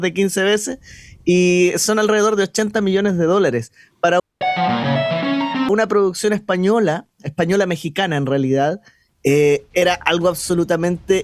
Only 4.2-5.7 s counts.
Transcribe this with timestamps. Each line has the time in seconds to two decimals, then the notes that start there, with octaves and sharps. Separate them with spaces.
4.42 F#5
4.56 F3
4.69 A#2
4.84 C#3
4.95 E5
5.11 E3
5.23 C#4
5.41 A#5
5.55 C4